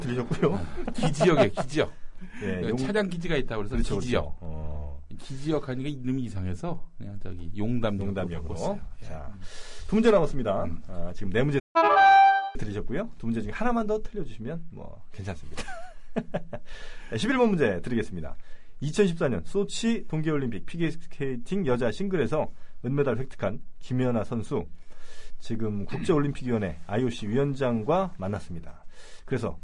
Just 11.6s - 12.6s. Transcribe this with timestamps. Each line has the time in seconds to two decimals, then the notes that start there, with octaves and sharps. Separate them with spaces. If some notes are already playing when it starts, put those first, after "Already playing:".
11.76 E4
11.83 G#4
11.89 D5
11.96 G5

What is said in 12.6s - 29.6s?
들으셨고요. 두 문제 중에 하나만 더 틀려주시면 뭐 괜찮습니다. 11번 문제 드리겠습니다. 2014년 소치 동계올림픽 피겨스케이팅 여자 싱글에서 은메달 획득한 김연아 선수 지금 국제올림픽위원회 IOC 위원장과 만났습니다. 그래서